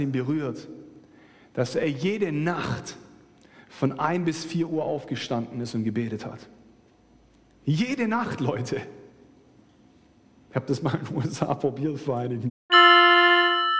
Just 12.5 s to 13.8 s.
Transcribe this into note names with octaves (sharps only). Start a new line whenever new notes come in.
F4 E6 A6 F#7